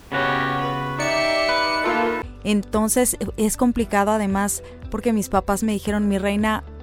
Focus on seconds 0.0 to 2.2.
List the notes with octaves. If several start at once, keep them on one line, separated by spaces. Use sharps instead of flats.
C#3 B3 C#4 F#4 G4
B4
D#4 G4 D5 E5 C#7
B4
A#3 D#4 F4 A4 A5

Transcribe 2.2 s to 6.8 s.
Entonces es complicado además porque mis papás me dijeron, mi reina,